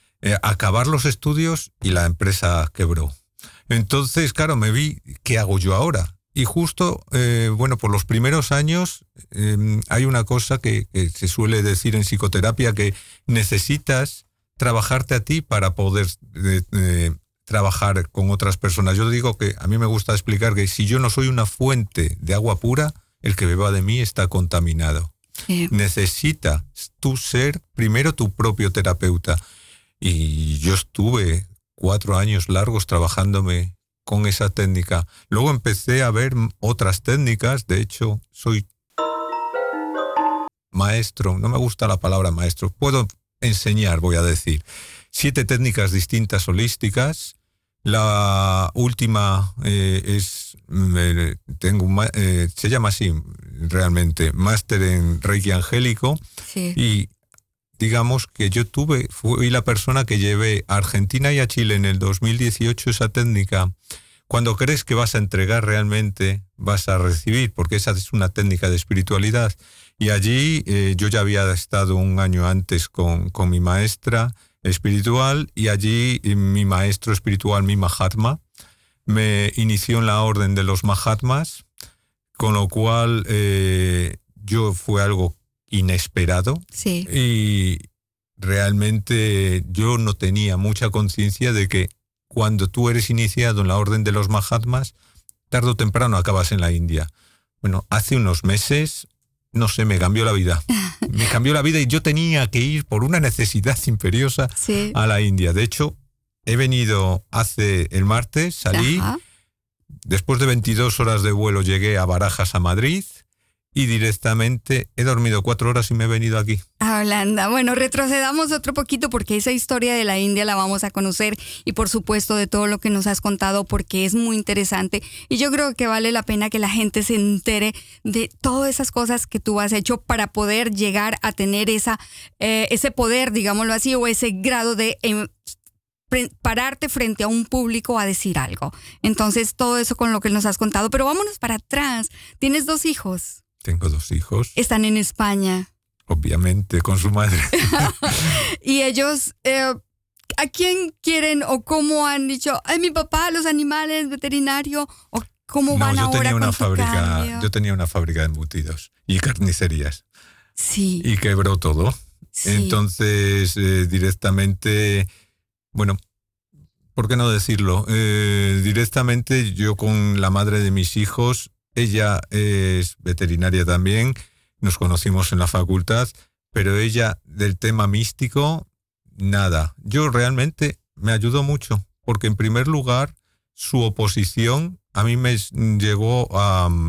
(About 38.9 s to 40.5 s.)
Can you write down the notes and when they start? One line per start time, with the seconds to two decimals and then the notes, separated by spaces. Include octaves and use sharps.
38.98 E4 A#4 D#5 B5 C6 E6
39.29 F4 A#5
39.53 G#4 B4 C5 F5 G5
39.73 D#4
39.94 G4 C5 C#5 D#5 C6 D#6
40.16 D#4 E4 D5 G#5 A5 C6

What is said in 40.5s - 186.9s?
maestro, no me gusta la palabra maestro, puedo enseñar, voy a decir, siete técnicas distintas holísticas. La última eh, es, tengo eh, se llama así realmente, máster en Reiki Angélico. Y digamos que yo tuve, fui la persona que llevé a Argentina y a Chile en el 2018 esa técnica cuando crees que vas a entregar realmente, vas a recibir, porque esa es una técnica de espiritualidad. Y allí eh, yo ya había estado un año antes con, con mi maestra espiritual y allí eh, mi maestro espiritual, mi Mahatma, me inició en la orden de los Mahatmas, con lo cual eh, yo fue algo inesperado. Sí. Y realmente yo no tenía mucha conciencia de que cuando tú eres iniciado en la orden de los Mahatmas, tarde o temprano acabas en la India. Bueno, hace unos meses, no sé, me cambió la vida. Me cambió la vida y yo tenía que ir por una necesidad imperiosa Sí. a la India. De hecho, he venido hace el martes, salí, Ajá. después de 22 horas de vuelo llegué a Barajas, a Madrid, y directamente he dormido cuatro horas y me he venido aquí. A Holanda. Bueno, retrocedamos otro poquito porque esa historia de la India la vamos a conocer y por supuesto de todo lo que nos has contado porque es muy interesante y yo creo que vale la pena que la gente se entere de todas esas cosas que tú has hecho para poder llegar a tener esa, eh, ese poder, digámoslo así, o ese grado de... em, pararte frente a un público a decir algo. Entonces, todo eso con lo que nos has contado. Pero vámonos para atrás. Tienes dos hijos. Tengo dos hijos, Están en España. obviamente, con su madre. Y ellos, eh, ¿a quién quieren o cómo han dicho, ay, mi papá, los animales, veterinario? ¿O cómo No, van yo ahora tenía una con fábrica, cambio? yo tenía una fábrica de embutidos y carnicerías Sí, y quebró todo. sí. Entonces, eh, directamente, bueno, ¿por qué no decirlo? Eh, directamente yo con la madre de mis hijos, ella es veterinaria también, nos conocimos en la facultad, pero ella del tema místico, nada. Yo realmente me ayudó mucho, porque en primer lugar, su oposición a mí me llegó a,